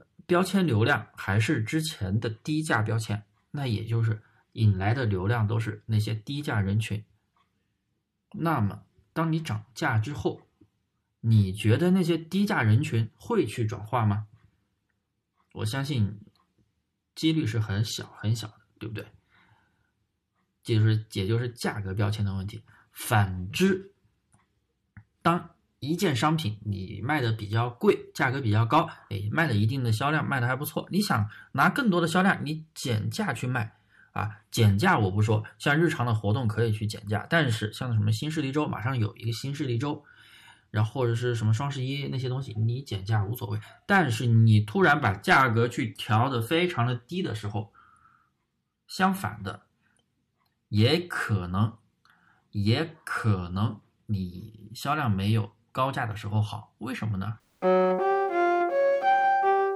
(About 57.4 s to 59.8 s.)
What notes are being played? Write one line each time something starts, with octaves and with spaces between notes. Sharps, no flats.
F#3
G4
F4
C#5
G5
G4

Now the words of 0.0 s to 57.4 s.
标签流量还是之前的低价标签，那也就是引来的流量都是那些低价人群。那么，当你涨价之后，你觉得那些低价人群会去转化吗？我相信几率是很小很小的，对不对？就是也就是价格标签的问题。反之，当一件商品你卖的比较贵，价格比较高，哎，卖了一定的销量，卖的还不错，你想拿更多的销量，你减价去卖啊？减价我不说，像日常的活动可以去减价，但是像什么新势力周，马上有一个新势力周，然后或者是什么双十一那些东西，你减价无所谓。但是你突然把价格去调的非常的低的时候，相反的。也可能，也可能你销量没有高价的时候好，为什么呢？